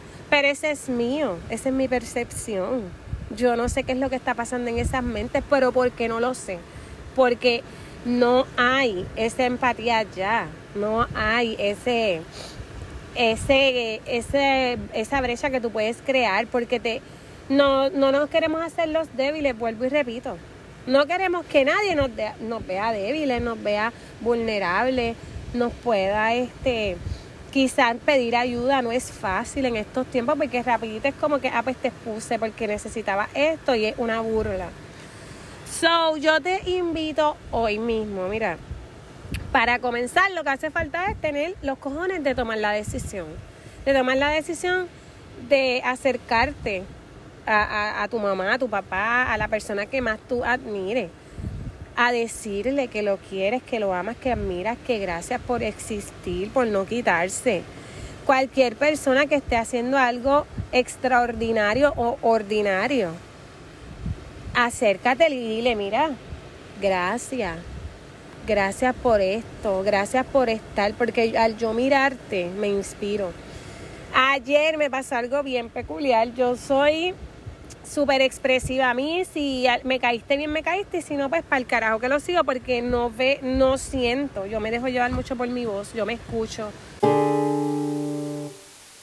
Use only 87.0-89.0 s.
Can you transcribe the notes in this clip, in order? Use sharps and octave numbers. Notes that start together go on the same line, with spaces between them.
D3 G4 G#4